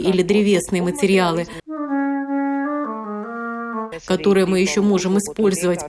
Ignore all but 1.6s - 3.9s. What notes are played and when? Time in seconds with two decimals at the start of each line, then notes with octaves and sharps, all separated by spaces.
1.67 D#4
1.77 D4
1.87 C#4
2.26 C#4
2.65 D4
2.85 A3
3.04 G#3
3.23 A#3
3.73 A3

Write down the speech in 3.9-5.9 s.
которые мы еще можем использовать